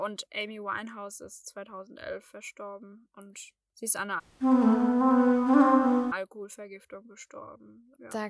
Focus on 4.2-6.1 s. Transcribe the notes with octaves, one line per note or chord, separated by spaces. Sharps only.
C4
B3
A3
B3
C4
B3
C4
D4
C4
B3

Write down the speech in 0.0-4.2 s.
Und Amy Winehouse ist 2011 verstorben und sie ist an einer